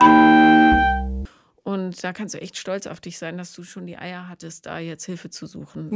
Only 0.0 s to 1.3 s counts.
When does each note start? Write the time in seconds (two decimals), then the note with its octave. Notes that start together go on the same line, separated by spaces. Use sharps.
0.01 D#2 G5 B5
0.72 C2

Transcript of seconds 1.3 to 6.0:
Und da kannst du echt stolz auf dich sein, dass du schon die Eier hattest, da jetzt Hilfe zu suchen.